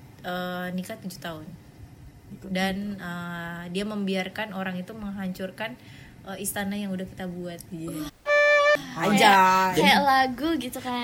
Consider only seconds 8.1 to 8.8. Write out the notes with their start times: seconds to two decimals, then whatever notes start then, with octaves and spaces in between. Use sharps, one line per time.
8.27 D5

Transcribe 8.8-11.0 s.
Kayak, kayak lagu gitu kan.